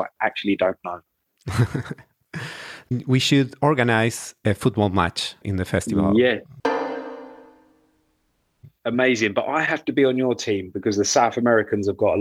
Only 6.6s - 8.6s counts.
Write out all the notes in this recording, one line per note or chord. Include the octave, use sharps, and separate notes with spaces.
D#3 C4 D4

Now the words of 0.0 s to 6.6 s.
I actually don't know. We should organize a football match in the festival. Yeah,